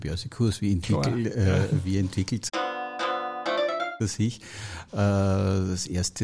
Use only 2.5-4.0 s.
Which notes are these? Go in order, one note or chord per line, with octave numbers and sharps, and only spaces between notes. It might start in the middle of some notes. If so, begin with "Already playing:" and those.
D3 F3 B3
D3 F3 B3
F3 A3 D4
D5
E5
F5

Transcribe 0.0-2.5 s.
Börsekurs, wie entwickelt, äh, wie entwickelt